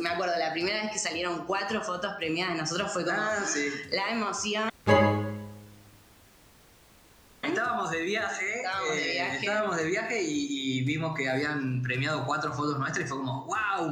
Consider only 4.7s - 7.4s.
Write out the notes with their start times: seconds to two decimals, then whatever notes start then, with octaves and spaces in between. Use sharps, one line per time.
4.86 G#2 G#3 G#4 C#5 B5 C7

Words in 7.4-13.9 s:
Estábamos de viaje. Estábamos de viaje. Estábamos de viaje y, vimos que habían premiado cuatro fotos nuestras y fue como, wow,